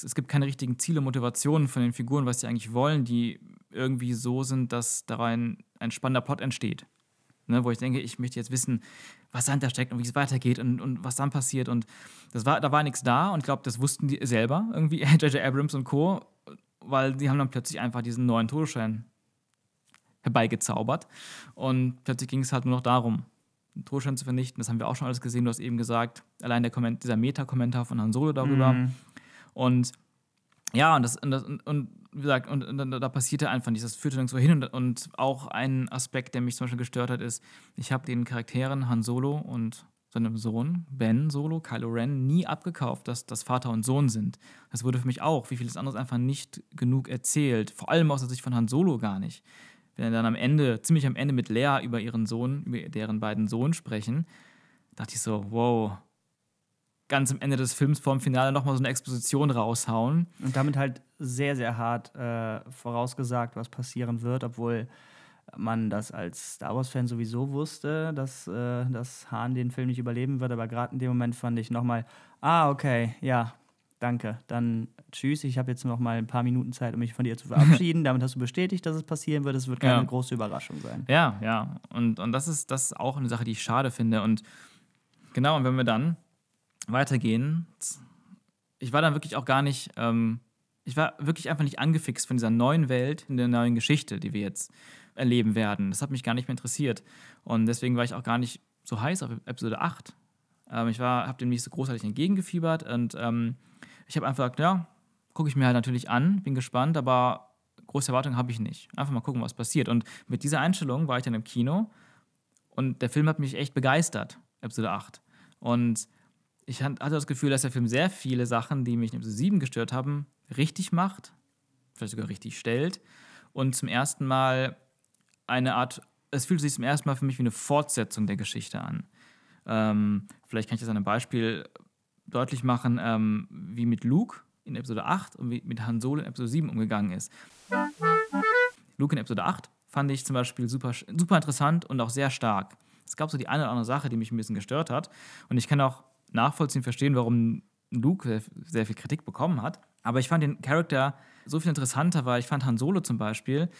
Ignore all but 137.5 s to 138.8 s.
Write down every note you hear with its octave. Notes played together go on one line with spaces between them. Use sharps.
G3 B3 D4 B4
E3 A4
G3 C#4
A4
B4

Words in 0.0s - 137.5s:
Es gibt keine richtigen Ziele, Motivationen von den Figuren, was sie eigentlich wollen. Die irgendwie so sind, dass darin ein spannender Plot entsteht. Ne, wo ich denke, ich möchte jetzt wissen, was dahinter steckt und wie es weitergeht und, und was dann passiert. Und das war, da war nichts da und ich glaube, das wussten die selber irgendwie, J.J. Abrams und Co., weil die haben dann plötzlich einfach diesen neuen Todesschein herbeigezaubert. Und plötzlich ging es halt nur noch darum, den Todesschein zu vernichten. Das haben wir auch schon alles gesehen. Du hast eben gesagt, allein der Komment dieser Meta-Kommentar von Han Solo darüber. Mhm. Und ja, und, das, und, das, und, und wie gesagt, und, und, da passierte einfach nichts. Das führte nirgendwo hin. Und, und auch ein Aspekt, der mich zum Beispiel gestört hat, ist, ich habe den Charakteren Han Solo und seinem Sohn Ben Solo, Kylo Ren, nie abgekauft, dass das Vater und Sohn sind. Das wurde für mich auch, wie vieles anderes, einfach nicht genug erzählt. Vor allem aus der Sicht von Han Solo gar nicht. Wenn er dann am Ende, ziemlich am Ende mit Lea über ihren Sohn, über deren beiden Sohn sprechen, dachte ich so, wow, ganz am Ende des Films vorm Finale nochmal so eine Exposition raushauen. Und damit halt sehr, sehr hart äh, vorausgesagt, was passieren wird, obwohl man das als Star Wars-Fan sowieso wusste, dass, äh, dass Hahn den Film nicht überleben wird. Aber gerade in dem Moment fand ich nochmal, ah, okay, ja, danke. Dann tschüss. Ich habe jetzt noch mal ein paar Minuten Zeit, um mich von dir zu verabschieden. Damit hast du bestätigt, dass es passieren wird. Es wird keine ja. große Überraschung sein. Ja, ja. Und, und das, ist, das ist auch eine Sache, die ich schade finde. Und genau, und wenn wir dann weitergehen. Ich war dann wirklich auch gar nicht, ähm, ich war wirklich einfach nicht angefixt von dieser neuen Welt, in der neuen Geschichte, die wir jetzt erleben werden. Das hat mich gar nicht mehr interessiert. Und deswegen war ich auch gar nicht so heiß auf Episode 8. Ähm, ich habe dem nicht so großartig entgegengefiebert und ähm, ich habe einfach gesagt, ja, gucke ich mir halt natürlich an, bin gespannt, aber große Erwartungen habe ich nicht. Einfach mal gucken, was passiert. Und mit dieser Einstellung war ich dann im Kino und der Film hat mich echt begeistert, Episode 8. Und ich hatte das Gefühl, dass der Film sehr viele Sachen, die mich in Episode 7 gestört haben, richtig macht, vielleicht sogar richtig stellt und zum ersten Mal eine Art, es fühlt sich zum ersten Mal für mich wie eine Fortsetzung der Geschichte an. Ähm, vielleicht kann ich das an einem Beispiel deutlich machen, ähm, wie mit Luke in Episode 8 und wie mit Han Solo in Episode 7 umgegangen ist.